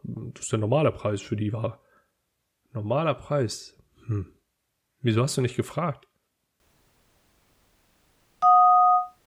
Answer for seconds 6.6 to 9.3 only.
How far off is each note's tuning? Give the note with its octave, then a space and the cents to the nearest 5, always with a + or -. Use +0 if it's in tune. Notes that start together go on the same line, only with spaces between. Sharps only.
F#5 -30 D#6 +0